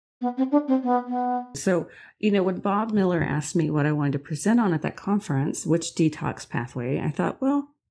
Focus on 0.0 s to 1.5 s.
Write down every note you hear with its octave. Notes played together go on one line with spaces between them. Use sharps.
B3
C4
D4
C4
B3
B3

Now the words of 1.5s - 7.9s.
So, you know, when Bob Miller asked me what I wanted to present on at that conference, which detox pathway, I thought, well,